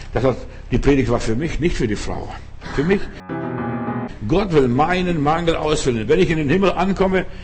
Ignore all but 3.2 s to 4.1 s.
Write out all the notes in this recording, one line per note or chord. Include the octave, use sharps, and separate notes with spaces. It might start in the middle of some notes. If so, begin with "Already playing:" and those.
Already playing: F#2
C3 E3
B2
E2 A#2
B2
B2 G#3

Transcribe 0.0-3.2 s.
Das hat, die Predigt war für mich, nicht für die Frau. Für mich,